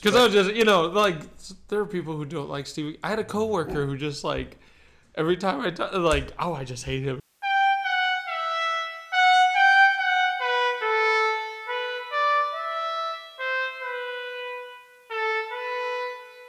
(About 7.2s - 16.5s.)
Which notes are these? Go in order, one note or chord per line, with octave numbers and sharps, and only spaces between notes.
G5
F#5
E5
F#5
G5
F#5
B4
A4
B4
D5
E5
C5
B4
A4
B4